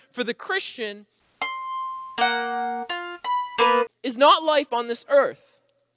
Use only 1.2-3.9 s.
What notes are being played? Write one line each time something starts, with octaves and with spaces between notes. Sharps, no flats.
C6
A#3 F#5
F4
B5
A#3 B3 B4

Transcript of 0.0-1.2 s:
for the Christian